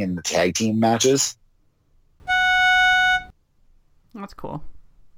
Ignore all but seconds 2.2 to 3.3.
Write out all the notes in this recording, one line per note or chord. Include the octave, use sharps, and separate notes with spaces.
F#5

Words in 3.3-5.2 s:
That's cool. No